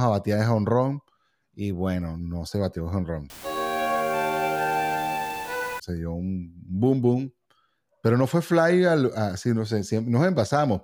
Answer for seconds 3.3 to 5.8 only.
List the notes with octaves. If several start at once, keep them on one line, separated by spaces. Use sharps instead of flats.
D#2 C#5 F5 G5
A5
A5
B4